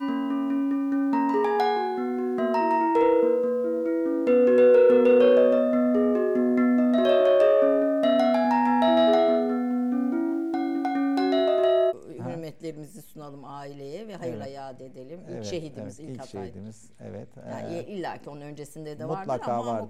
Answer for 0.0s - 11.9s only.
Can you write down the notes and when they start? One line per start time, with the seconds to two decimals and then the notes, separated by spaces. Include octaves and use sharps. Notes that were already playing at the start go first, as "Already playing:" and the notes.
Already playing: C#4 B5
0.08 A#3
0.30 C#4
0.50 C#4
0.71 C#4
0.92 C#4
1.13 A#3 A#5
1.29 G#4 B5
1.44 G#5
1.55 A#3 F#5
1.76 F#4
1.98 B3
2.18 F#4
2.38 A#3 E5
2.54 A#5
2.60 E4
2.71 A#5
2.80 E4
2.95 A#4
3.01 D#4 B4
3.23 A#3
3.43 A#3
3.64 E4
3.86 E4
4.06 C#4
4.27 B3 B4
4.47 F#4
4.58 B4
4.69 F#4
4.74 A#4
4.89 B3 A#4
5.05 B4
5.11 F#4
5.20 C#5
5.32 B3
5.37 D#5
5.52 B3 D#5
5.73 B3
5.95 G#4
6.15 F#4
6.35 B3
6.57 B3
6.78 D#4 D#5
6.94 F#4 E5
7.05 C#5
7.09 D#5
7.19 D#4
7.25 C#5
7.40 G#4 D#5
7.62 C#4
7.82 C#4
8.03 B3 E5
8.20 B3 F#5
8.34 G#5
8.44 B3
8.51 A#5
8.66 B3 G#5
8.82 E5
8.87 E4
8.97 E5
9.07 G#4
9.14 F#5
9.28 B3
9.49 B3
9.71 B3
9.92 C#4
10.12 E4
10.33 E4
10.54 C#4 F#5
10.75 C#4
10.85 F#5
10.95 C#4
11.17 F#4 F#5
11.32 E5
11.38 F#4
11.48 D#5
11.58 F#4
11.64 E5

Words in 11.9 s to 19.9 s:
e, hürmetlerimizi sunalım aileye ve hayırla evet. yad edelim. İlk evet, şehidimiz evet, ilk, ilk şehidimiz evet. Yani ee, illa ki onun öncesinde de vardır ama vardı.